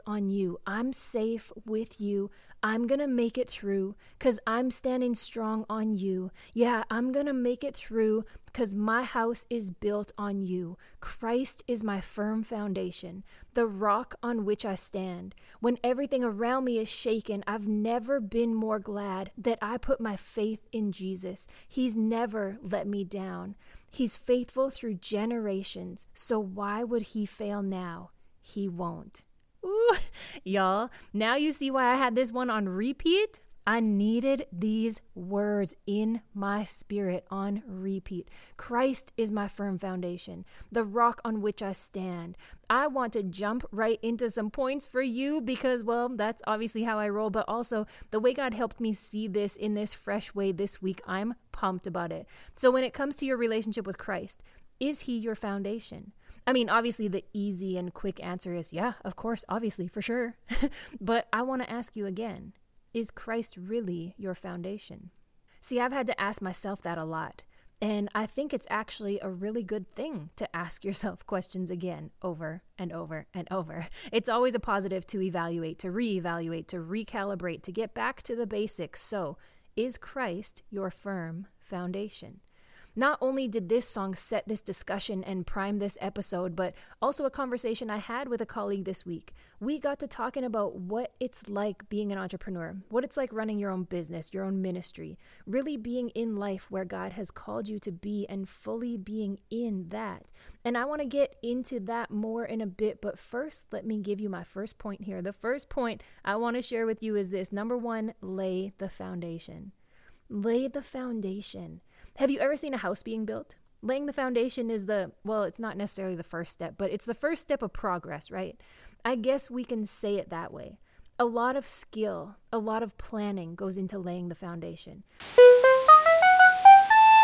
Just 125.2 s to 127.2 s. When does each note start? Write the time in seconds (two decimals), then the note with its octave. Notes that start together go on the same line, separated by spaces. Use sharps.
125.38 B4
125.64 C5
125.88 D#5
126.06 E5
126.22 F#5
126.39 F#5
126.65 G5
126.90 A5